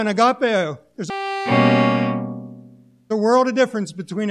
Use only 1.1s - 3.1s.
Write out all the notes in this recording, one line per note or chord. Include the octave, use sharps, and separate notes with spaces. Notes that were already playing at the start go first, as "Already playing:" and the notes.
Already playing: G4
B2 G3 A#3 C#4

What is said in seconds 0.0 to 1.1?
and agapeo, there's